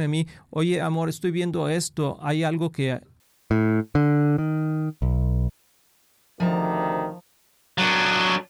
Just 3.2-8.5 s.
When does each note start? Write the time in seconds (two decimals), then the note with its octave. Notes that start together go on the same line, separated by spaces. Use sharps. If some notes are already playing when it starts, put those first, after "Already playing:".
3.51 A2
3.95 D3
4.38 D#3
5.02 B1
6.40 D2 C3 D#3 F3 A5 A#5
7.78 F#3 D4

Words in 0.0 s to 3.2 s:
a mí, oye, amor, estoy viendo esto, hay algo que,